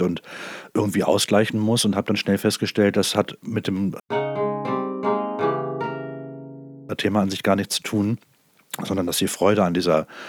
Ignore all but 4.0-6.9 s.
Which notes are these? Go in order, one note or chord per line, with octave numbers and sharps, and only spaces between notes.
C#3 D#4 F#5
G#3
G3 C4
G#3 A#3 D#4
C#3 E3 G4
A#4 E5